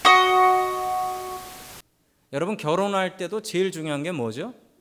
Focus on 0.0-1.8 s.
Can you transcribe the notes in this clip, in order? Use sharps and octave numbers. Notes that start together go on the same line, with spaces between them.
F#4 D#5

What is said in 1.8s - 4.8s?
여러분 결혼할 때도 제일 중요한 게 뭐죠?